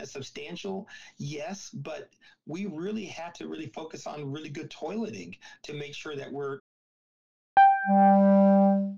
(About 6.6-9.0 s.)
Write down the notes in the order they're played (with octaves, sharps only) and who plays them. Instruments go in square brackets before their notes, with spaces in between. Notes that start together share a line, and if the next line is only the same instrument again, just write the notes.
[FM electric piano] G5
[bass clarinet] G3